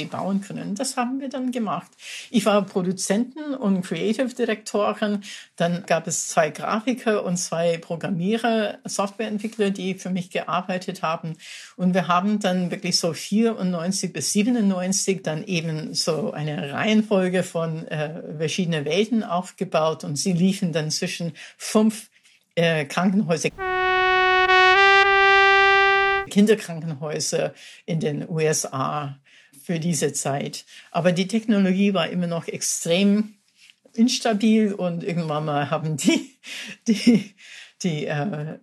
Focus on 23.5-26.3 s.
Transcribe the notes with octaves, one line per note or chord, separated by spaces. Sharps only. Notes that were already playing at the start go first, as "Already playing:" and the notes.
F#4
F#4
G4
G4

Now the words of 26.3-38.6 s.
Kinderkrankenhäuser in den USA für diese Zeit. Aber die Technologie war immer noch extrem instabil und irgendwann mal haben die, die die, äh,